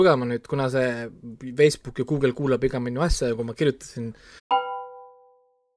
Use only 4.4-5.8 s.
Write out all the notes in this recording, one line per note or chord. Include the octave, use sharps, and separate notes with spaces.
B4 G5 B5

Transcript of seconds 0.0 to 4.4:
lugema nüüd, kuna see Facebook ja Google kuulab iga minu asja ja kui ma kirjutasin